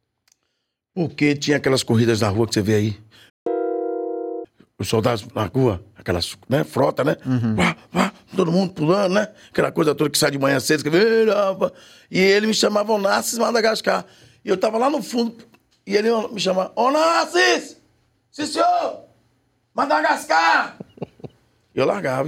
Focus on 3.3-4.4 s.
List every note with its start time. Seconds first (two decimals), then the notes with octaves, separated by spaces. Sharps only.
3.46 E4 F#4 A#4 B4 F5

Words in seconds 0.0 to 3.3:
Porque tinha aquelas corridas na rua que você vê aí.